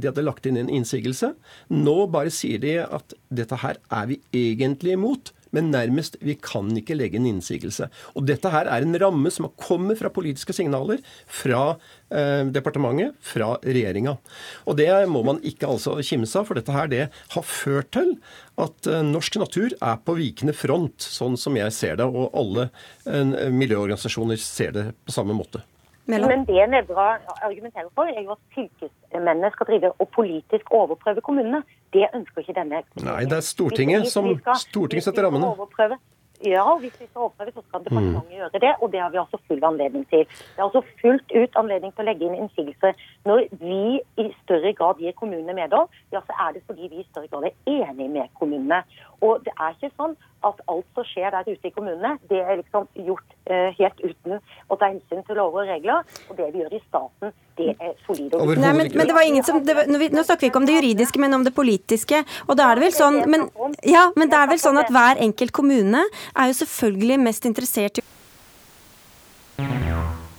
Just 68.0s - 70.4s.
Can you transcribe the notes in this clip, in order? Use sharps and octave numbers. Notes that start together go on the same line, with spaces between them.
C#3
B2
E2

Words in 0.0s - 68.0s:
De hadde lagt inn en innsigelse. Nå bare sier de at dette her er vi egentlig imot men nærmest vi kan ikke legge en innsigelse. Og dette her er en ramme som kommer fra politiske signaler fra eh, departementet, fra regjeringa. Og det må man ikke altså kimse av, for dette her det har ført til at eh, norsk natur er på vikende front, sånn som jeg ser det, og alle eh, miljøorganisasjoner ser det på samme måte. Men det Nævra argumenterer for, er jo at fylkesmennene skal drive og politisk overprøve kommunene. Det ønsker ikke denne. Nei, det er Stortinget som Stortinget setter rammene. Ja, hvis vi skal overprøve, så skal departementet mm. gjøre det. Og det har vi også full anledning til. Det er altså fullt ut anledning til å legge inn innsigelser. Når vi i større grad gir kommunene medhold, ja, så er det fordi vi i større grad er enige med kommunene. Og det er ikke sånn at alt som skjer der ute i kommunene, det er liksom gjort uh, helt uten å ta hensyn til lover og regler. Og det vi gjør i staten, det er solid og Nei, men, men, det var ingen som, var, nå, nå, snakker vi ikke om det juridiske, men om det politiske. Og da er det vel sånn men, ja, men det er vel sånn at hver enkelt kommune er jo selvfølgelig mest interessert